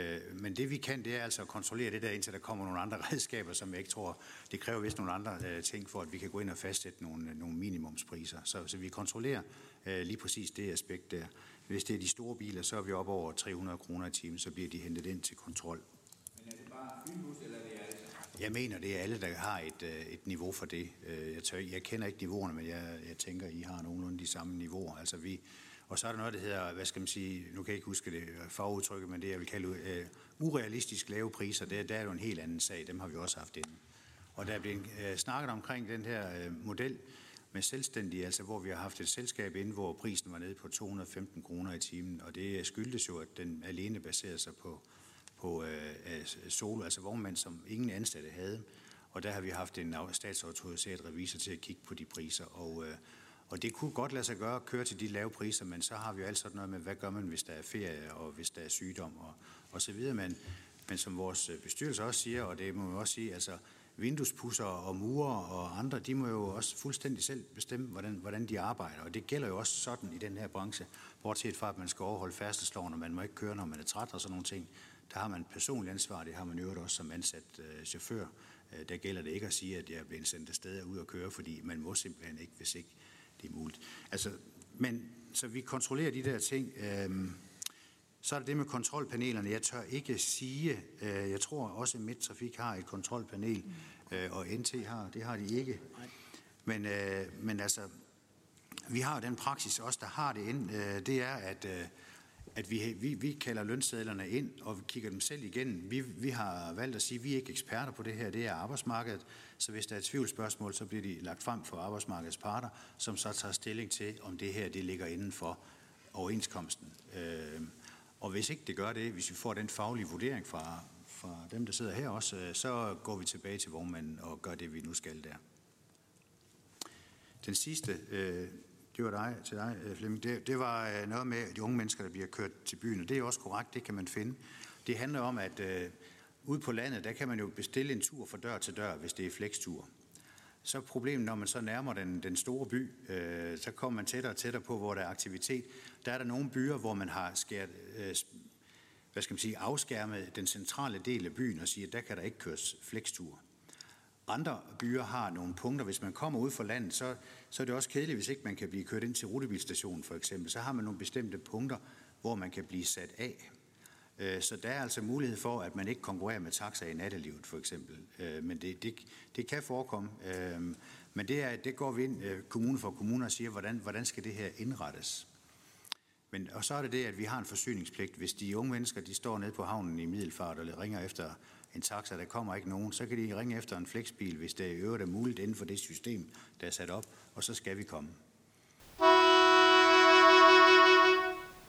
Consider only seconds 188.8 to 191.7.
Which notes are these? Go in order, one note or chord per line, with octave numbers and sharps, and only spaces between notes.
E4 F#4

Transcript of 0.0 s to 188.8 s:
men det vi kan, det er altså at kontrollere det der, indtil der kommer nogle andre redskaber, som jeg ikke tror, det kræver vist nogle andre øh, ting, for at vi kan gå ind og fastsætte nogle, nogle minimumspriser. Så, så vi kontrollerer øh, lige præcis det aspekt der. Hvis det er de store biler, så er vi op over 300 kroner i timen, så bliver de hentet ind til kontrol. Men er det bare Fynbus, eller er det alle? Jeg mener, det er alle, der har et, et niveau for det. Jeg, tør, jeg kender ikke niveauerne, men jeg, jeg tænker, I har nogenlunde de samme niveauer. Altså vi, og så er der noget, der hedder, hvad skal man sige, nu kan jeg ikke huske det øh, fagudtrykket, men det jeg vil kalde uh, urealistisk lave priser, det, der er jo en helt anden sag, dem har vi også haft inde. Og der er blevet uh, snakket omkring den her uh, model med selvstændige, altså hvor vi har haft et selskab inde, hvor prisen var nede på 215 kroner i timen, og det skyldtes jo, at den alene baserede sig på, på uh, solo, altså vognmænd, som ingen ansatte havde. og der har vi haft en statsautoriseret revisor til at kigge på de priser, og, øh, og det kunne godt lade sig gøre at køre til de lave priser, men så har vi jo alt sådan noget med, hvad gør man, hvis der er ferie, og hvis der er sygdom, og, og så videre. Men, men som vores øh, bestyrelse også siger, og det må vi også sige, altså vinduespusser og murer og andre, de må jo også fuldstændig selv bestemme, hvordan, hvordan de arbejder. Og det gælder jo også sådan i den her branche, bortset fra, at man skal overholde færdselsloven, og man må ikke køre, når man er træt og sådan nogle ting. Der har man personlig ansvar, det har man jo også som ansat øh, chauffør. Øh, der gælder det ikke at sige, at jeg bliver sendt afsted ud og køre, fordi man må simpelthen ikke, hvis ikke det er muligt. Altså, men så vi kontrollerer de der ting. Øh, så er det det med kontrolpanelerne. Jeg tør ikke sige, øh, jeg tror også, at Midtrafik har et kontrolpanel, øh, og NT har, det har de ikke. Men, øh, men altså, vi har den praksis også, der har det ind, øh, det er, at, øh, at vi, vi, vi kalder lønsedlerne ind, og vi kigger dem selv igen. Vi, vi har valgt at sige, at vi er ikke eksperter på det her, det er arbejdsmarkedet. Så hvis der er et tvivlsspørgsmål, så bliver de lagt frem for arbejdsmarkedets parter, som så tager stilling til, om det her det ligger inden for overenskomsten. Øh, og hvis ikke det gør det, hvis vi får den faglige vurdering fra, fra dem, der sidder her også, øh, så går vi tilbage til vognmanden og gør det, vi nu skal der. Den sidste, øh, det var dig, til dig, øh, Flemming, det, det var øh, noget med de unge mennesker, der bliver kørt til byen, og det er også korrekt, det kan man finde. Det handler om, at øh, ude på landet, der kan man jo bestille en tur fra dør til dør, hvis det er flextur. Så er problemet, når man så nærmer den, den store by, øh, så kommer man tættere og tættere på, hvor der er aktivitet. Der er der nogle byer, hvor man har skært, øh, hvad skal man sige, afskærmet den centrale del af byen og siger, at der kan der ikke køres flextur. Andre byer har nogle punkter. Hvis man kommer ud fra landet, så, så er det også kedeligt, hvis ikke man kan blive kørt ind til rutebilstationen for eksempel. Så har man nogle bestemte punkter, hvor man kan blive sat af. Øh, så der er altså mulighed for, at man ikke konkurrerer med taxa i nattelivet, for eksempel. Øh, men det, det, det kan forekomme. Øh, men det, er, det går vi ind kommune for kommune og siger, hvordan, hvordan skal det her indrettes? Men, og så er det det, at vi har en forsyningspligt. Hvis de unge mennesker de står nede på havnen i Middelfart og ringer efter en taxa, der kommer ikke nogen, så kan de ringe efter en flexbil, hvis det i øvrigt er muligt inden for det system, der er sat op, og så skal vi komme.